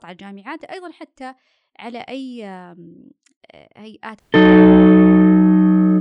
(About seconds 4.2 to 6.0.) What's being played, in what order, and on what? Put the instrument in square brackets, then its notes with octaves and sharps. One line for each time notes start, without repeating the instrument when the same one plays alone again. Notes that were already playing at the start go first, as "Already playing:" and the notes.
[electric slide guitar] F#3 D#4 A4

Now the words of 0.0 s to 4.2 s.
على الجامعات أيضا حتى على أي هيئات